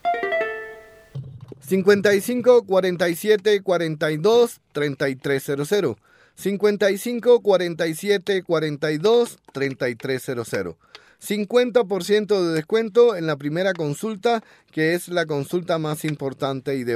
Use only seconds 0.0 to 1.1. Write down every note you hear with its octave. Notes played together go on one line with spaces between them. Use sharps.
F5
A#4
G4
E5
A4